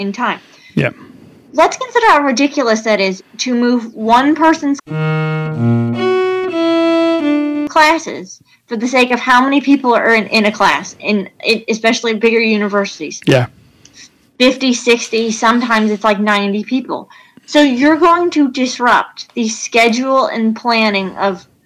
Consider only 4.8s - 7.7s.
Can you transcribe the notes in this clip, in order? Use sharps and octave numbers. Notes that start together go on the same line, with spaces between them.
D#3
A#2
F#4
E4
D4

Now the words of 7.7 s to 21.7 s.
classes for the sake of how many people are in, in a class, in, in especially bigger universities. yeah, 50, 60, sometimes it's like 90 people. So you're going to disrupt the schedule and planning of